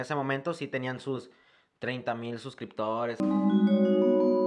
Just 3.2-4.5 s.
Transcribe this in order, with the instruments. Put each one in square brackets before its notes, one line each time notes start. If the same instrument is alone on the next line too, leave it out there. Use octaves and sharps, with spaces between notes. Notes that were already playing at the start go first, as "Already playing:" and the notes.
Already playing: [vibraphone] G3 C4 D#4 D5
G#3
F#4
F#4 C#5
D#4
B3
B3